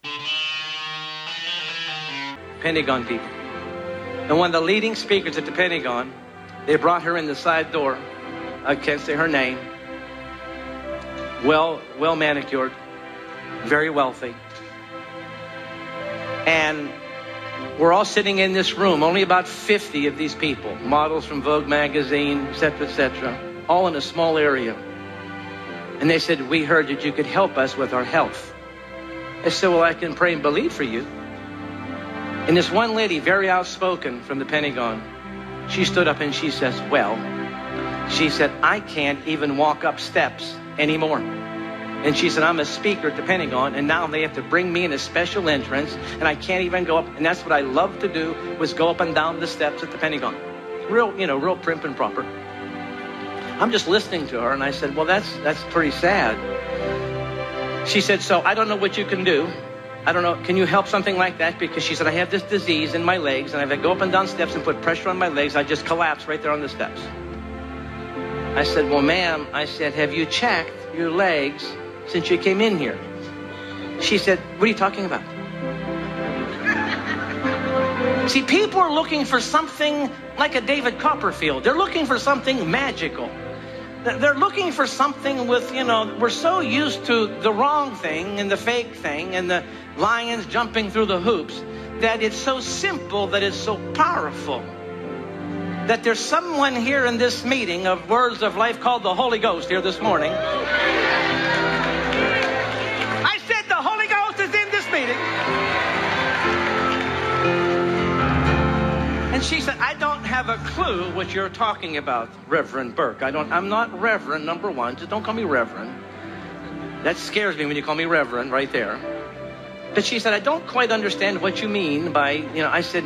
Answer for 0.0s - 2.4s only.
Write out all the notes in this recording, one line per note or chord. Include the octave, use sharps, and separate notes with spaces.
D3
D3
D#3
E3
F3
D#3
E3
D#3
C#3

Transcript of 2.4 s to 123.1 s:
Pentagon people. And one of the leading speakers at the Pentagon, they brought her in the side door. I can't say her name. Well, well manicured, very wealthy. And we're all sitting in this room, only about 50 of these people, models from Vogue magazine, etc., etc., all in a small area. And they said, We heard that you could help us with our health. I said, Well, I can pray and believe for you. And this one lady, very outspoken from the Pentagon, she stood up and she says, Well, she said, I can't even walk up steps anymore. And she said, I'm a speaker at the Pentagon, and now they have to bring me in a special entrance, and I can't even go up. And that's what I love to do, was go up and down the steps at the Pentagon. Real, you know, real prim and proper. I'm just listening to her, and I said, well, that's, that's pretty sad. She said, so I don't know what you can do. I don't know, can you help something like that? Because she said, I have this disease in my legs, and if I go up and down steps and put pressure on my legs, I just collapse right there on the steps. I said, well, ma'am, I said, have you checked your legs since you came in here? She said, what are you talking about? See, people are looking for something like a David Copperfield. They're looking for something magical. They're looking for something with, you know, we're so used to the wrong thing and the fake thing and the lions jumping through the hoops that it's so simple that it's so powerful. That there's someone here in this meeting of words of life called the Holy Ghost here this morning. I said the Holy Ghost is in this meeting. And she said, I don't have a clue what you're talking about, Reverend Burke. I don't, I'm not Reverend, number one. Just don't call me Reverend. That scares me when you call me Reverend right there. But she said, I don't quite understand what you mean by, you know, I said,